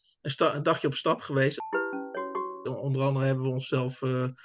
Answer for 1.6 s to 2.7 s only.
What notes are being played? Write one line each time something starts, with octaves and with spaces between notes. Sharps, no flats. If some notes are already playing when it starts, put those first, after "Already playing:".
Already playing: A5
E4 G4 B4
C#4
F#4 C#5
F#4 C#6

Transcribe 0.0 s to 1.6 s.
een, een, dagje op stap geweest.